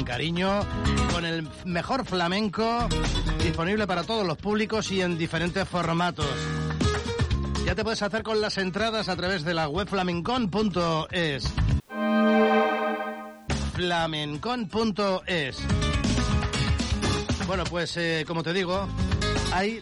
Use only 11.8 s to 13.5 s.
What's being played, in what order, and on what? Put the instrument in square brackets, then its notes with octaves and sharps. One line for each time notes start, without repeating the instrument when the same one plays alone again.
[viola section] A3 D#4 C5 D#5 G5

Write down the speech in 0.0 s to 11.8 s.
cariño, con el mejor flamenco, disponible para todos los públicos y en diferentes formatos. Ya te puedes hacer con las entradas a través de la web flamencon.es.